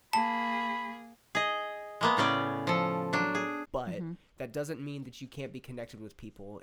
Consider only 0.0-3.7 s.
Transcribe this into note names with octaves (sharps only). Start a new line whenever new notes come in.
A#3 G#4 A5 B5
G#4 D#5
G#3 A#3 B3
A2 C#3 C#4 D5
F3 A4
F#3 D4
G#4